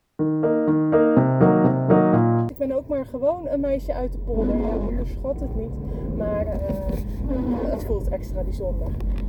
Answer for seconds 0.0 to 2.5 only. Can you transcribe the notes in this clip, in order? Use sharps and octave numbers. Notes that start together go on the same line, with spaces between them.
D#3
A#3 D#4
D#3
A#3 D#4
C3
D#3 F#3 A#3 D#4
C3
D#3 F#3 A#3 D#4
A#2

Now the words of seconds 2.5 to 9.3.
Ik ben ook maar gewoon een meisje uit de polder. Ja, onderschat het niet. Maar het voelt extra bijzonder.